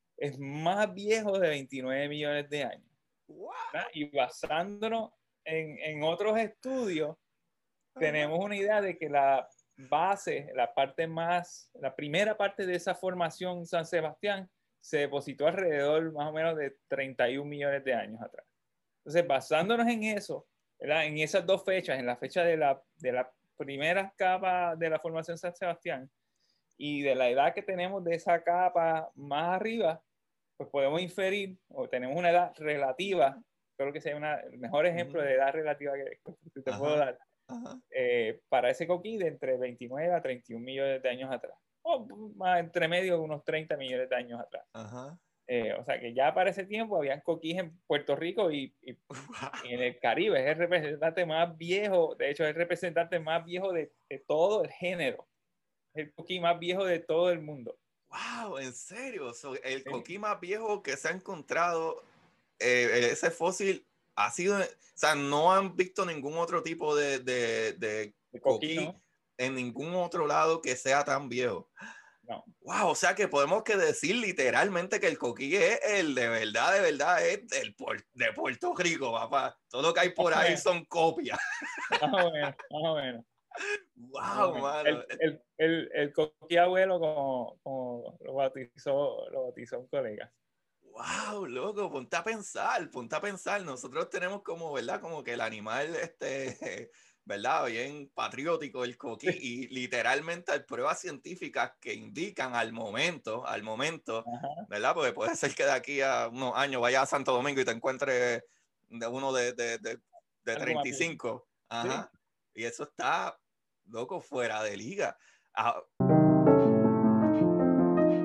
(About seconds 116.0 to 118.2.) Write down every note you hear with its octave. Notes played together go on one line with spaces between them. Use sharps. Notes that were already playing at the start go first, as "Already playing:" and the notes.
Already playing: C3 F#3
D#3
C3
C#4 A4
A2
A3
A2
D#4
F3
C4
F3
D#4 D#5